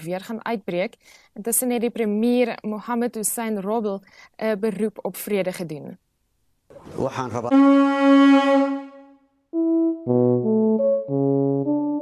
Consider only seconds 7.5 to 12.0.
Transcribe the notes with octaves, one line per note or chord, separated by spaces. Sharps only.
C#4
E4
B2
A3
C#5
C#3
D4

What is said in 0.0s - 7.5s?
weer gaan uitbreek. Intussen het die premier Mohammed Hussein Roble 'n beroep op vrede gedoen.